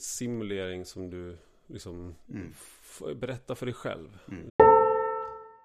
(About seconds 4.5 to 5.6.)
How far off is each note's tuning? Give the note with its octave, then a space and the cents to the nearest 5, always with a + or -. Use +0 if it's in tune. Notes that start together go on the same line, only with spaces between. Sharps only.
A4 +0 C5 -30 A5 +45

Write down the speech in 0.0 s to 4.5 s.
simulering som du liksom mm. berättar för dig själv. Mm.